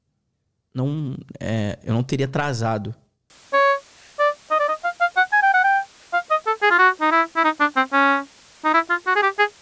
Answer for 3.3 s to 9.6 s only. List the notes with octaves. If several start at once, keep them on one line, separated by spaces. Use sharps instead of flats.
C#5
D5
D#5
D5
D#5
F5
F5
F#5
G#5
G5
F#5
G5
F5
D#5
A4
G#4
F4
F#4
D#4
E4
E4
D#4
D4
C4
C#4
D#4
E4
F4
F#4
G#4
G4
G#4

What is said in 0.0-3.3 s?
não, é, eu não teria atrasado,